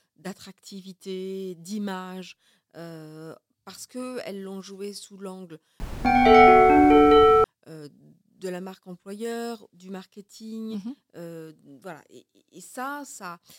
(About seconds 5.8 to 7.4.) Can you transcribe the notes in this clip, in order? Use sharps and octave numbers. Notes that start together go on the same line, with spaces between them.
B3 G5
F#5
A4 E5
F#5
F#4
D4
A4
A4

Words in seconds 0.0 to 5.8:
d'attractivité, d'image, euh, parce qu'elles l'ont joué sous l'angle